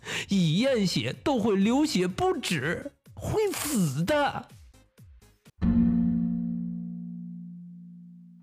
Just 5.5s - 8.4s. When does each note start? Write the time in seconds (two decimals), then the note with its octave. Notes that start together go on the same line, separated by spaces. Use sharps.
5.62 F3 A#3